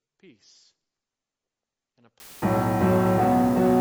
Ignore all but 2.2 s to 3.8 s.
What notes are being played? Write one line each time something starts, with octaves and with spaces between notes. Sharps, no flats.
B1 A2 F#3
B1 A2 F#3
C#2 B2 F#3 B3 F#4
B2 F#3 B3 F#4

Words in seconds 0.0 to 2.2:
Peace. And a